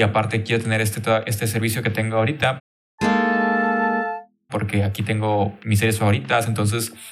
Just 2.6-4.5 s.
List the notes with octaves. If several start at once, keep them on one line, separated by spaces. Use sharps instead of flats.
G#3 A#3 D#4 A4 F5 A5